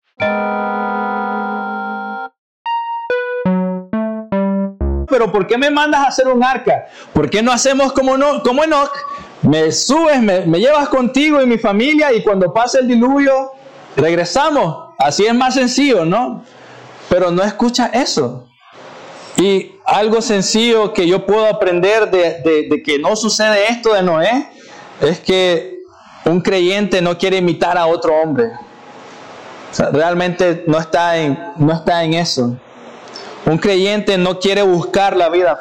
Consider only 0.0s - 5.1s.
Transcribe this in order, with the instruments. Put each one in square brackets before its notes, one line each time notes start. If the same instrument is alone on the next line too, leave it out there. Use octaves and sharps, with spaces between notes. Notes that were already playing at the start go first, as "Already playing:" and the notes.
[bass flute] G#3 [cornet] B3 [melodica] C4 A#4 [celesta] D#5 D7
[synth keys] A#5
B4
F#3
A3
G3
C#2